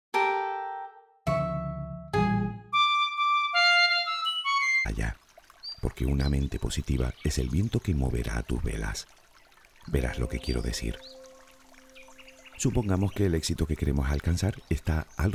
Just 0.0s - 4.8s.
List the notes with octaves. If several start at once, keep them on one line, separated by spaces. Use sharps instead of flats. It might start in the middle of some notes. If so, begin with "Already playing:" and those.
G4 A4 A#4
C#2 D3 F3 E5 C#6
A1 A#2 G3 G#4 G#5
D6
D6
F5
F5
E6
F#7
C#6
C7